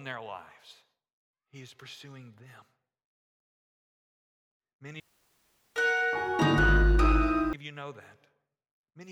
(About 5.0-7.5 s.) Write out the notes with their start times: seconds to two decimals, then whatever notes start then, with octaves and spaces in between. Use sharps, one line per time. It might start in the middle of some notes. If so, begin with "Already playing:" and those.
5.76 A#4 F#5
6.13 F#4 G#5 C#6
6.39 G#2 D3 D#4 E4 A#5
6.58 G#1 F4 F#6
6.99 C4 D#4 E4 E5 D#6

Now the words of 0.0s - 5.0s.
their lives. He is pursuing them. Many